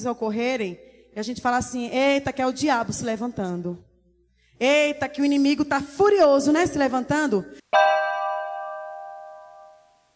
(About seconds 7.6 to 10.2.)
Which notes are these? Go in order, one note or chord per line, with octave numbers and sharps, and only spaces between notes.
D#5 F5 G5 B5 D6 G6